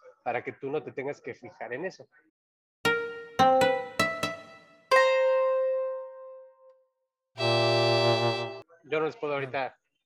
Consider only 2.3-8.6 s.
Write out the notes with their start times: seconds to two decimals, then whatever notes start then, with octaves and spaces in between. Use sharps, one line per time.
2.85 A#4
3.39 C4
3.61 B4
3.99 E5
4.23 E5
4.92 C5 A#5
7.38 A#2 G4 E5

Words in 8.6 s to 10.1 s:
Yo no les puedo ahorita